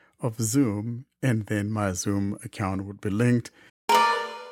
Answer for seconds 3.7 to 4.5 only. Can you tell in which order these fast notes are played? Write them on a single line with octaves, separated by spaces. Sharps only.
A#4 B4 D5